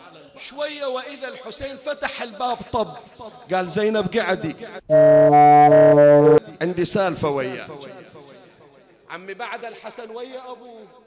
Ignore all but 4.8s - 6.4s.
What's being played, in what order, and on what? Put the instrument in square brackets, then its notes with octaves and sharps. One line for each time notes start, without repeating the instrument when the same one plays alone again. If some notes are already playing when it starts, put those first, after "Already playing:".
[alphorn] D3 [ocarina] D#5
[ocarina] F#5
D#5
D5
A#4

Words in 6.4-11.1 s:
عندي سالفة وياه عمي بعد الحسن ويا أبوه.